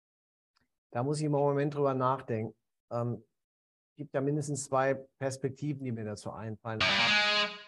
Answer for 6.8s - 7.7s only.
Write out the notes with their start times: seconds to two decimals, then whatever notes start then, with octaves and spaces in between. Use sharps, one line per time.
6.81 F#2
6.90 G2
6.99 A#2
7.07 G#3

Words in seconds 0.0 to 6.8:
da muss ich im Moment drüber nachdenken. Ähm, gibt ja mindestens zwei Perspektiven, die mir dazu einfallen.